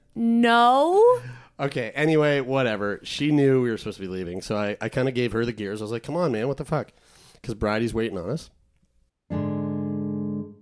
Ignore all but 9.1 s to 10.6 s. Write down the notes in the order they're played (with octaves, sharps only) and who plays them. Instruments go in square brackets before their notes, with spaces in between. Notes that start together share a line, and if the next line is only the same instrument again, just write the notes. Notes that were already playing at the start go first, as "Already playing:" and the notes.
[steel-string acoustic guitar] G#2 D3 G#3 D4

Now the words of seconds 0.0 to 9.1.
"No." Okay. Anyway, whatever. She knew we were supposed to be leaving, so I, I kind of gave her the gears. I was like, "Come on, man, what the fuck?" Because Bridie's waiting on us.